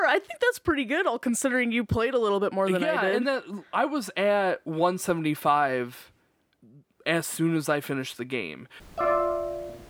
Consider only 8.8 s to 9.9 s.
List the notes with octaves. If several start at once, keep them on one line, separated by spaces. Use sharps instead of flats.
F4 D5 E5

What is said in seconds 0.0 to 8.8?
I think that's pretty good, all considering you played a little bit more than yeah, I did. and that I was at 175 as soon as I finished the game.